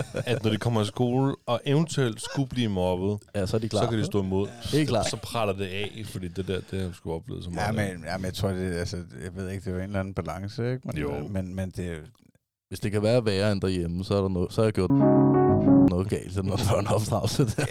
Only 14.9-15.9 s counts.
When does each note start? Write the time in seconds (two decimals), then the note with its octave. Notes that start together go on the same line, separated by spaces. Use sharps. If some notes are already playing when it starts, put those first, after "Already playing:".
Already playing: C#3
15.00 G#3 D#4 F#4
15.16 C#3
15.32 G#3 D#4 F#4
15.48 G#1
15.66 C#3 F#3 C#4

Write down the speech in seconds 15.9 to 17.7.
noget galt, så når der er en opdragelse der.